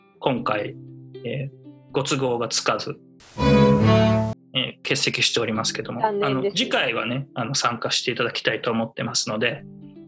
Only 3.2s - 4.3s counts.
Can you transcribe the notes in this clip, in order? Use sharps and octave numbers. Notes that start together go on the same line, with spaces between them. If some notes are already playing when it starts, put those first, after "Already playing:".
D2 C#3 G#3 B4
A2 F#3 A3